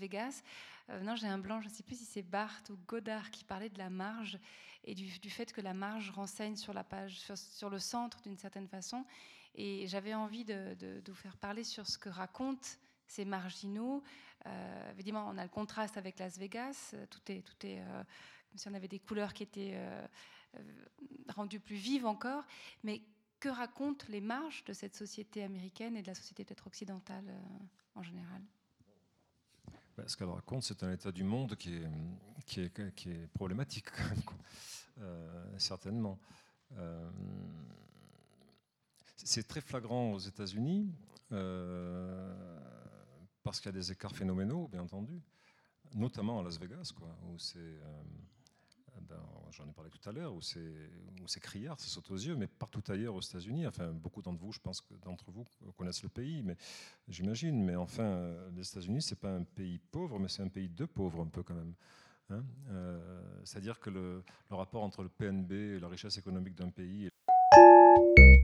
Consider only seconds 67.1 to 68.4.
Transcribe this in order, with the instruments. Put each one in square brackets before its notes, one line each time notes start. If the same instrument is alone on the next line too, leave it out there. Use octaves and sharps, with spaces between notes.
[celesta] F#5
[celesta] F4 D5 [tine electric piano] G#5 A5
[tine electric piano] C2 C#7